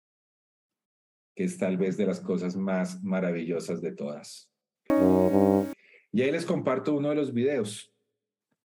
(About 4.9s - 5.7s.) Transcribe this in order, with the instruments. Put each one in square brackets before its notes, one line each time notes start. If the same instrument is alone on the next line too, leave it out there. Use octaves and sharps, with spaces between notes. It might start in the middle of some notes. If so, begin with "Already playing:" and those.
Already playing: [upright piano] C#4 D#4
[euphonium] F#2
G2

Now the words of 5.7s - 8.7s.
Y ahí les comparto uno de los videos.